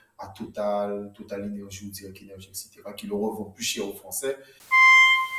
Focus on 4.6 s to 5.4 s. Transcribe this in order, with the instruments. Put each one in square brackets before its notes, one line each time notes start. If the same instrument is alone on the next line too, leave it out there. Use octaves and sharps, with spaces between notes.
[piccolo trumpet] C6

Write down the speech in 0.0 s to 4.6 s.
à Total, Total Énergie ou Direct Énergie, etc., qui le revend plus cher aux Français.